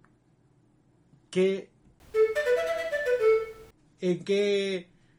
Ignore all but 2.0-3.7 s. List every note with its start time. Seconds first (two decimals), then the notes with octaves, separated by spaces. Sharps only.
2.14 A4
2.36 D5
2.46 B4
2.56 E5
2.66 E5
2.77 E5
2.91 D5
3.06 B4
3.19 A4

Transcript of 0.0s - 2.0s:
¿qué,